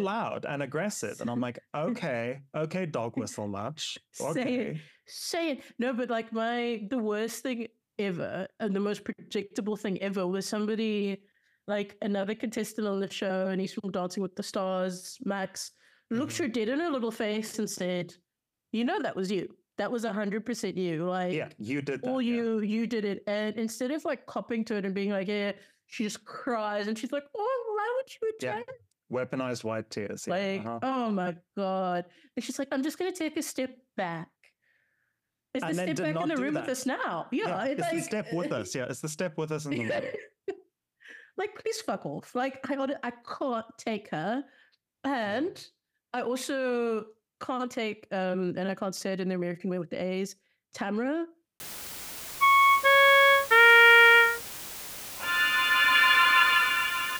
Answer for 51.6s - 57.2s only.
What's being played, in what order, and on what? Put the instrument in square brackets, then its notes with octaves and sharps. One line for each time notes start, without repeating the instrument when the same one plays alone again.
[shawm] C#6
C#5
A#4
[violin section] C6 D#6 F6 F#6 A6 D7